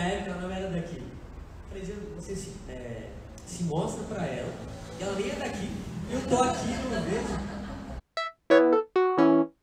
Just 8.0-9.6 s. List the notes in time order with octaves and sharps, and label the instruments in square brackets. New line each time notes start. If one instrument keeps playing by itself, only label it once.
[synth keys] E5
E3 B3 E4 C#5
A4
F#4
E3 C#4 E4